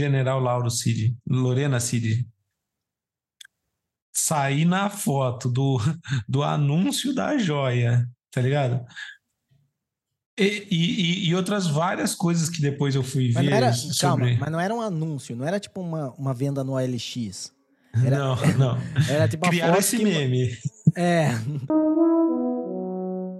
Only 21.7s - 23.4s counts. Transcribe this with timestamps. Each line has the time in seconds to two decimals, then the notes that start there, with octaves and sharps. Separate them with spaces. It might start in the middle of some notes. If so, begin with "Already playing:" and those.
Already playing: D#4
21.94 E4
22.28 B3
22.63 F#3